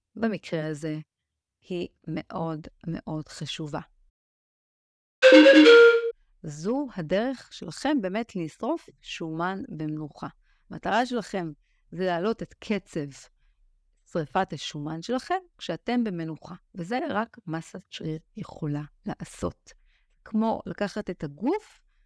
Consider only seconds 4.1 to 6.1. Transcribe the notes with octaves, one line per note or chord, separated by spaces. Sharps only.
C5
D#4
C#5
D#4
A#4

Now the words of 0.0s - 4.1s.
במקרה הזה היא מאוד מאוד חשובה.